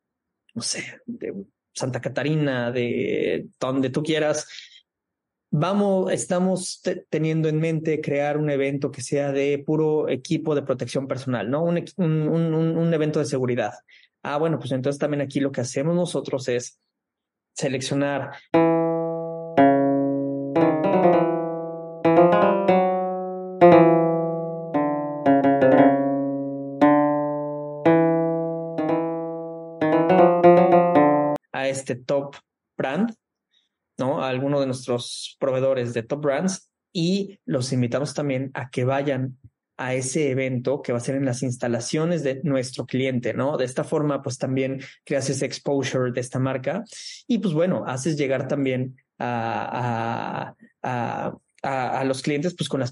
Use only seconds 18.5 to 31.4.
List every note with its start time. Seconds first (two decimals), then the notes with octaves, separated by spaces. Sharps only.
18.54 E3
19.57 C#3
20.56 E3
20.61 D#3
20.84 G3
20.93 F#3
21.03 F3
21.13 E3
22.05 E3
22.17 F3
22.32 G#3
22.42 G3
22.68 F#3
23.61 F3
23.72 E3
24.74 D3
25.26 C#3
25.44 C#3
25.61 C3
25.72 D3
25.78 C#3
26.81 D3
27.85 E3
28.78 D#3
28.89 E3
29.81 D#3
29.92 E3
30.09 F#3
30.18 F3
30.44 F3
30.57 F#3
30.72 F3
30.95 D3